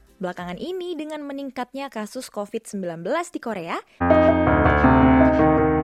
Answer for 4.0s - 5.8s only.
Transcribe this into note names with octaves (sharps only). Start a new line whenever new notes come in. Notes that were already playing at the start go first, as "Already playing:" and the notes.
Already playing: F2
D#4
D#4
D2
D2
C3
C3
D#4
D#3
D#3